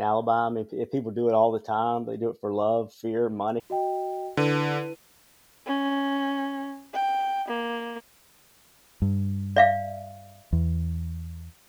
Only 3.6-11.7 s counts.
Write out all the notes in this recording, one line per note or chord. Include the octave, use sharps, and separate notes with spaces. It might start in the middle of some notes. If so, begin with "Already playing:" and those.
F#4 D#5 G5
D3 E4 B4 D#7
C#4
G5
A#3
G2
D5 E5 F5
E2